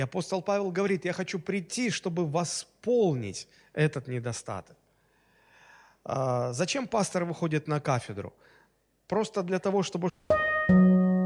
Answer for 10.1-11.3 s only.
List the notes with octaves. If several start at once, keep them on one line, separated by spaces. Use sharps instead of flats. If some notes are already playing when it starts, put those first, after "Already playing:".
D#5
F#3